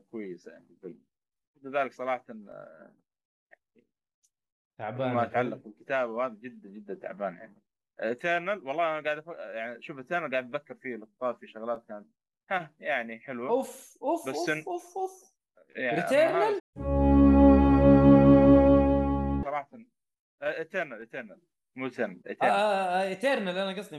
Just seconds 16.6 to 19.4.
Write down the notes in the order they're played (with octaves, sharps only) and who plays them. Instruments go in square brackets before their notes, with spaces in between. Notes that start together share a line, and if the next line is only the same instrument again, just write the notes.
[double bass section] C#2 C#4